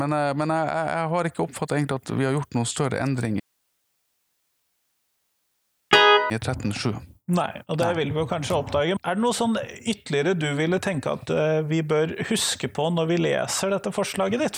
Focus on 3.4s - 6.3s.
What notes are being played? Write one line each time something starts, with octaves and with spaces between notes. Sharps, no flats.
G#4 B4 D#5 A#5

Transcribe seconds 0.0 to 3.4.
Men, eh, men jeg, jeg, har ikke oppfatta at vi har gjort noen større endring